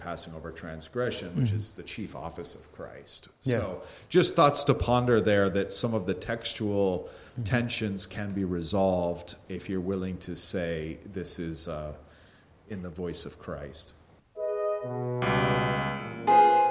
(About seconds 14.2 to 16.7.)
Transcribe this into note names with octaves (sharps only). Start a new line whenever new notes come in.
G#4 B4 D#5
B2
C#2 G3
A1 F#2 A#2
F4 G#4 B4 C5